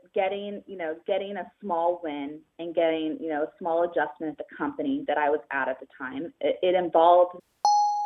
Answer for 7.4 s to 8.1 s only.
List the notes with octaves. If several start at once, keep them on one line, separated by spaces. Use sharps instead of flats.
G#5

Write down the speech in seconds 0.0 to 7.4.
getting, you know, getting a small win and getting, you know, a small adjustment at the company that I was at at the time. It, it involved